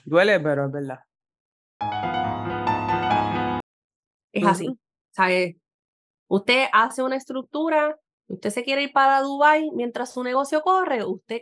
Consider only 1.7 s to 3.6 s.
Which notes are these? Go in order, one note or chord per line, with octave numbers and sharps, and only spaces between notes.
G#2 G#5
F#5
F3 B3 F5
F#5
G#2
F3 B3
G#2 A5
F3 B3 A5
F#5
G#2 G#5
F3 B3